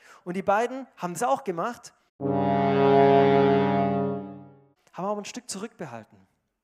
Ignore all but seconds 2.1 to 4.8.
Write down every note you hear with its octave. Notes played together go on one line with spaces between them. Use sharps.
G2 C#3